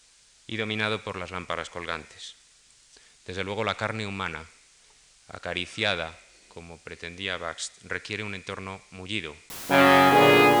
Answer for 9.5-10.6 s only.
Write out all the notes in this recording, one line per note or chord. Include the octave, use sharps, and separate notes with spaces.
F#2 C#3
A#2 D3 B3 G#4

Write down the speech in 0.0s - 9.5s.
y dominado por las lámparas colgantes. Desde luego la carne humana, acariciada como pretendía Baxt, requiere un entorno mullido,